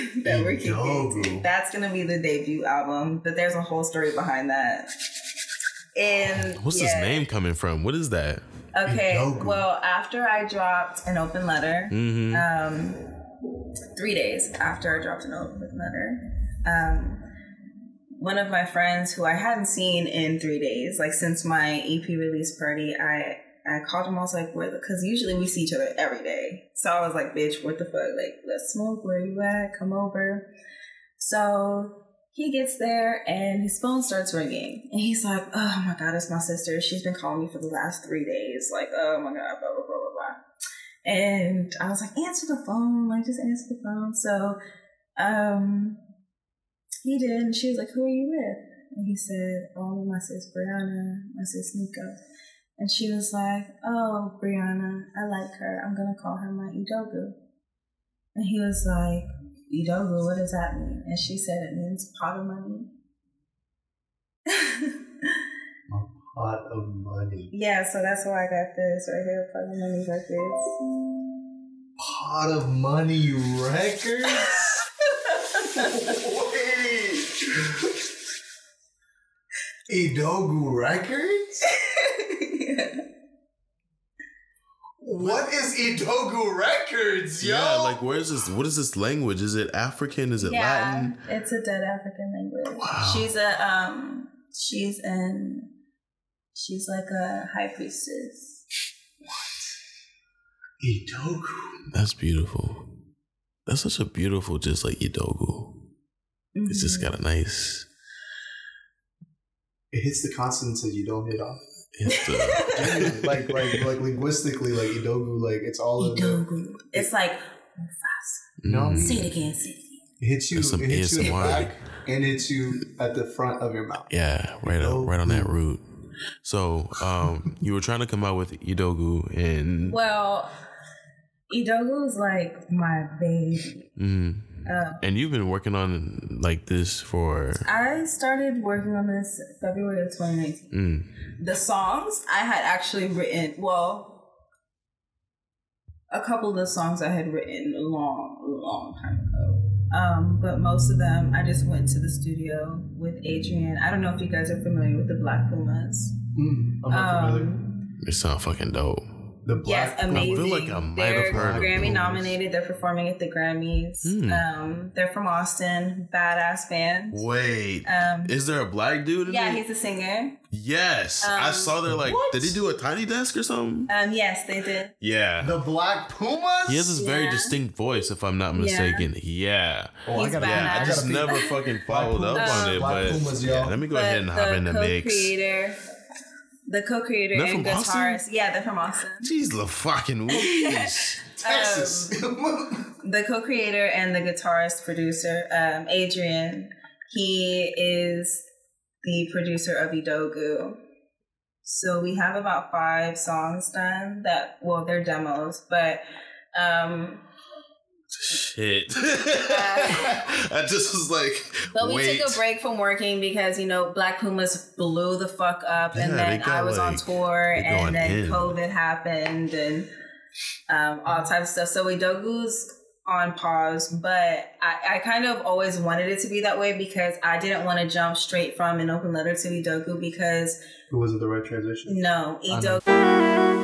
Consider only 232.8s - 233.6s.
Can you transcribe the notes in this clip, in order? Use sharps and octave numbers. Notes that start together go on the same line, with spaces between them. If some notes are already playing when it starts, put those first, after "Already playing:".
G3 A#3 E4 G4
F#4
E4
F#4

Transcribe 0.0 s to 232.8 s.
that we're Idogu. into. That's gonna be the debut album, but there's a whole story behind that. And What's this yeah. name coming from? What is that? Okay, Idogu. well, after I dropped an open letter, Mm-hmm. um, three days after I dropped an open letter, um, one of my friends who I hadn't seen in three days, like since my EP release party, I I called him. I was like, "Where?" Because usually we see each other every day. So I was like, "Bitch, what the fuck? Like, let's smoke. Where you at? Come over." So he gets there and his phone starts ringing, and he's like, "Oh my god, it's my sister. She's been calling me for the last three days. Like, oh my god, blah blah blah blah blah." And I was like, "Answer the phone. Like, just answer the phone." So, um, he did, and she was like, "Who are you with?" And he said, "Oh, my sis Brianna, my sis Nico." And she was like, "Oh, Brianna, I like her. I'm gonna call her my Idogu." And he was like, "Idogu, what does that mean?" And she said, "It means pot of money." a Pot of money. yeah, so that's why I got this right here, pot of money records. Pot of money records. Wait. Idogu records. What is Idogu records, yo? Yeah, like where's this? What is this language? Is it African? Is it Latin? it's a dead African language. Wow. She's a um, she's an, she's like a high priestess. What? Idogu. That's beautiful. That's such a beautiful, just like Idogu. It's just Mm-hmm. got a nice. It hits the consonants that you don't hit off. It's the, like, like, like linguistically, like Idogu, like it's all in there. Idogu. It's like Mufasa. No. Mm. Say it again. Say it again. It hits you. Some It hits you in the back and hits you at the front of your mouth. Yeah, right on, right on that route. So, um, you were trying to come out with Idogu, and Well, Idogu is like my baby. mm, Um, and you've been working on like this for I started working on this February of 2019. mm, the songs I had actually written, well, a couple of the songs I had written a long, long time ago. Um, but most of them, I just went to the studio with Adrian. I don't know if you guys are familiar with the Black Pumas. Mm, I'm not familiar. Um, it sound fucking dope. The black. yes, amazing. feel like I might they're have heard Grammy those. nominated. They're performing at the Grammys. Hmm. Um, they're from Austin. Badass band. Wait, Um, is there a black dude in yeah, it? he's a singer. Yes, I Um, saw there. Like, what? did he do a tiny desk or something? Um, yes, they did. Yeah, The Black Pumas. he has this very distinct voice, if I'm not mistaken. Yeah, Oh, He's gotta- badass. yeah. I I just gotta never fucking followed up on it, Black but Pumas, yo. yeah, let me go ahead and hop in the mix. The co-creator and from Austin? guitarist. Yeah, they're from Austin. Jeez, the fucking. Texas. the co-creator and the guitarist producer um, adrian he is the producer of idogu so we have about five songs done that well they're demos but um Shit. I just was like, but we wait. took a break from working because you know black pumas blew the fuck up and then got, i was on tour and then in. covid happened and um, all types of stuff so idogu's on pause, but I, I kind of always wanted it to be that way because I didn't want to jump straight from an open letter to Idogu because it was it the right transition? no, I know.